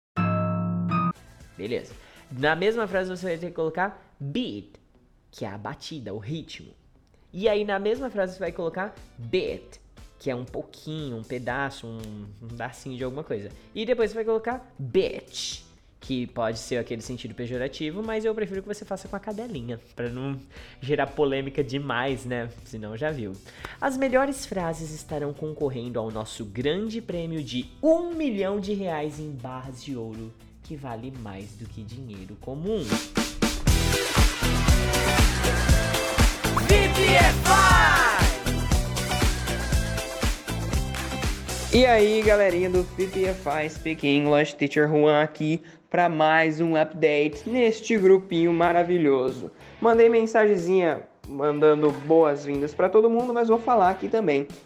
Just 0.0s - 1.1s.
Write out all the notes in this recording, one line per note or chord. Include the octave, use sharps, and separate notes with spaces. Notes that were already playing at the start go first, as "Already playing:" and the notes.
G#2 F3 A#3 C#4 E6
C3 E3 G3 B3 D#6